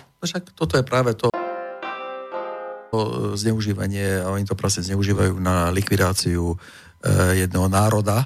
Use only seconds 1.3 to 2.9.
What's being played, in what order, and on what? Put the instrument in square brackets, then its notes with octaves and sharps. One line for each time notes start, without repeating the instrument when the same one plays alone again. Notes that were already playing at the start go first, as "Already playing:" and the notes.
[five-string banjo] G3 C4 F4
G3 C4 G4
F3 G#3 C4